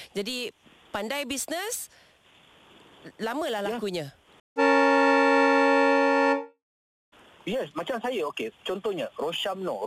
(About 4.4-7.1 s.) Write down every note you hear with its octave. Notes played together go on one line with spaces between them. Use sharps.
C#4 A#4 A5